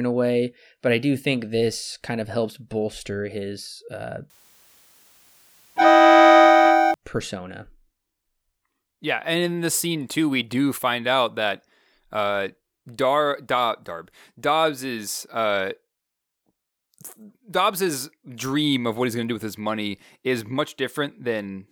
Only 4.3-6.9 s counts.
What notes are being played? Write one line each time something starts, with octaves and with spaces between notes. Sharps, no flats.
E4 D#5 F#5 G5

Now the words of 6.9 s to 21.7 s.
persona. Yeah, and in the scene too, we do find out that uh, Dar da, Darb Dobbs is uh, Dobbs's dream of what he's going to do with his money is much different than